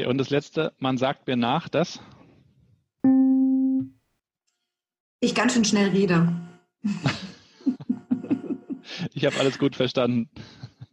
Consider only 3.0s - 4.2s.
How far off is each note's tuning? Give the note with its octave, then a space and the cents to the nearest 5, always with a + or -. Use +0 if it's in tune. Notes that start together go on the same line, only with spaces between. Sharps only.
C4 +15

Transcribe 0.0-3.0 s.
und das letzte, man sagt mir nach, dass?